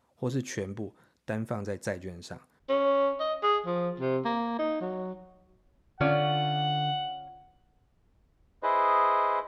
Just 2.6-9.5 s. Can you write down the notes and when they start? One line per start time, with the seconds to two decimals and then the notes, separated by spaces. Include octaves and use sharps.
2.69 C#4
3.20 D#5
3.43 G#4
3.66 F3
4.00 C3
4.25 A#3
4.59 D#4
4.81 F#3
6.01 D3 C#4 F4 D5 F#5
8.63 E4 G#4 B4 C5 D#5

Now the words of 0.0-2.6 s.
或是全部单放在债券上，